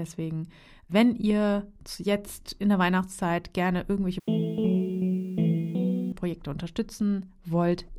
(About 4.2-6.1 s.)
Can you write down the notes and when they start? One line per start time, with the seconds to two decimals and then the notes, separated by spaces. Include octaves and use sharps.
4.28 E3 A3
4.58 A3
4.64 F#3
5.02 F#3
5.38 E3 A3
5.75 F#3 B3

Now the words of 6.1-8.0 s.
Projekte unterstützen wollt,